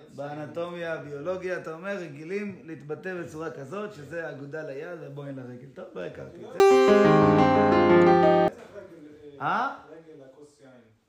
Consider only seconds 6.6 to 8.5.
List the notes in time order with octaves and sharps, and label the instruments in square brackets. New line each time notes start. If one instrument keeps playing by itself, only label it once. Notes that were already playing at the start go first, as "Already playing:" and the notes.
Already playing: [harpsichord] G4
[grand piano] C4
G#3
D#3
G2
C4
G#3
F4
F3
G4
D#4